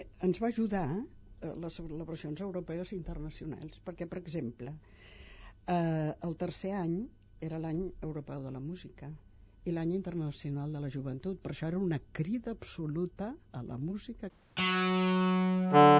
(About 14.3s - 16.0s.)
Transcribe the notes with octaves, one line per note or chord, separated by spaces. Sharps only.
F#3
D3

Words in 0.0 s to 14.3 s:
ens va ajudar les celebracions europees i internacionals, perquè, per exemple, eh, el tercer any era l'any europeu de la música i l'any internacional de la joventut, per això era una crida absoluta a la música